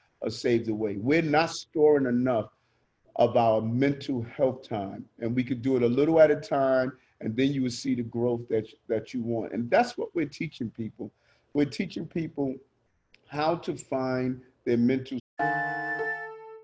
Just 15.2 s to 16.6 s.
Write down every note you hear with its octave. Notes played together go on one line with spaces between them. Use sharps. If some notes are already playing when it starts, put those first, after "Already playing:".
D3 D#3 F5 G#5 A6
A4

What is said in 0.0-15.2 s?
uh, saved away. We're not storing enough of our mental health time. And we could do it a little at a time, and then you will see the growth that, that you want. And that's what we're teaching people. We're teaching people how to find their mental